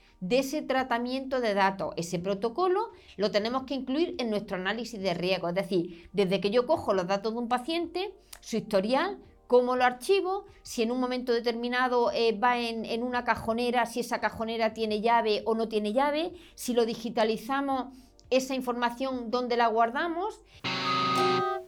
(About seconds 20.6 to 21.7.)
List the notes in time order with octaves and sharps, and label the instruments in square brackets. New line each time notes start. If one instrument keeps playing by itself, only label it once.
[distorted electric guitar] C3 F#3
[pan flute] D#6
[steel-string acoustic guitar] F#4 G4 E5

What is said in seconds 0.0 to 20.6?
de ese tratamiento de datos. Ese protocolo lo tenemos que incluir en nuestro análisis de riesgo. Es decir, desde que yo cojo los datos de un paciente, su historial, cómo lo archivo, si en un momento determinado eh, va en, en, una cajonera, si esa cajonera tiene llave o no tiene llave, si lo digitalizamos, esa información, dónde la guardamos,